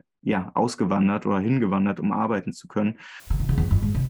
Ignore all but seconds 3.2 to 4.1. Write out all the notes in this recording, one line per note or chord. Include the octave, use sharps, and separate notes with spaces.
C#3
C3
C#3
E2
F2
G#2
C3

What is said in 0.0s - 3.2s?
ja, ausgewandert oder hingewandert, um arbeiten zu können.